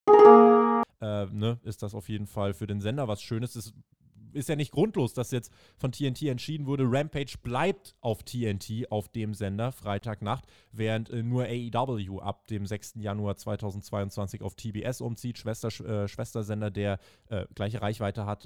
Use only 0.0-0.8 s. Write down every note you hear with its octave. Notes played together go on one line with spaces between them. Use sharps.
G#4
A#4
G#4
A#3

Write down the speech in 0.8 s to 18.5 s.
äh, ne, ist das auf jeden Fall für den Sender was Schönes. Es ist ja nicht grundlos, dass jetzt von TNT entschieden wurde, Rampage bleibt auf TNT, auf dem Sender, Freitagnacht, während äh, nur AEW ab dem 6. Januar 2022 auf TBS umzieht, Schwester, äh, Schwestersender, der äh, gleiche Reichweite hat.